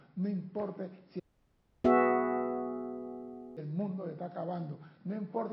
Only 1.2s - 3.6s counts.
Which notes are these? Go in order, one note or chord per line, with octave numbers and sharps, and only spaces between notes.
B3 F#4 G#4 E5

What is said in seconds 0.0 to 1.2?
No importa si